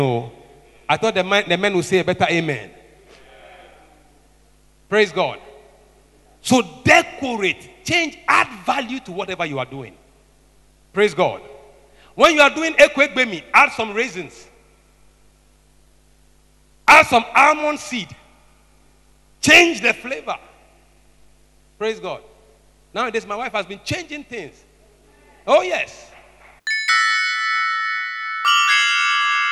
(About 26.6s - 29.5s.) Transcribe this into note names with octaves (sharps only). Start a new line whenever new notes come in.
A6 C#7
E6 F#6 A#6 B6 C#7
D6 F6 F7 F#7
F#6 G#6 C7 C#7 E7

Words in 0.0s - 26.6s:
Oh, I thought the man, the man would say a better amen. Praise God. So decorate, change, add value to whatever you are doing. Praise God. When you are doing ekwegbemi, add some raisins. Add some almond seed. Change the flavor. Praise God. Nowadays, my wife has been changing things. Oh, yes.